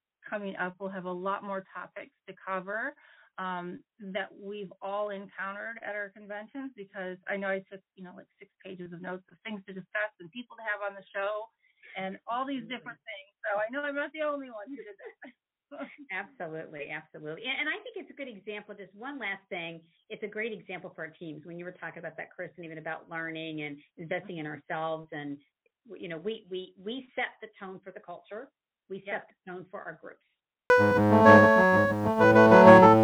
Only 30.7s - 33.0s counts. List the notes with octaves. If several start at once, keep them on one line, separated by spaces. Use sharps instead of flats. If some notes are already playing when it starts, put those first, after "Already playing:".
Already playing: B4
G#2
G#2
A3
G#2 C#5
A3
F#3
G#2
G#2
A3
A2 B4
A3 B4
F#3 B4
A2 C#5
A2 A4